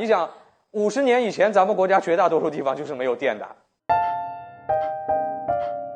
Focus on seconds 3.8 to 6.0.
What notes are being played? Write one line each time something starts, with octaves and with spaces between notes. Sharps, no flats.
F5 A5
D#5 G5
D#5 G5
D5 F5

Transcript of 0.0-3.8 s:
你想，五十年以前，咱们国家绝大多数地方就是没有电的。